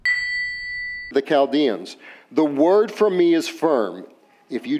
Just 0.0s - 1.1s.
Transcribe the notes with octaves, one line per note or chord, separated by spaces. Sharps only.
B6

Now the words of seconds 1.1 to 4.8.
the Chaldeans, The word from me is firm. If you